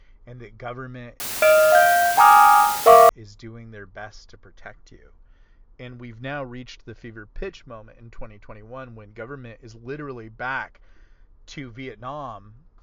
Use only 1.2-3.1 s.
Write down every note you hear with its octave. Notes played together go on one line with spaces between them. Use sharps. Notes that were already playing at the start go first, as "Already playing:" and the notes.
D#5 F6 D7
F5 G6
G5 G#5 A#5 D6 D#6 F6
A#4 E5 F5 C#6 D6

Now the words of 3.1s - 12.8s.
is doing their best to protect you. And we've now reached the fever pitch moment in 2021 when government is literally back to Vietnam,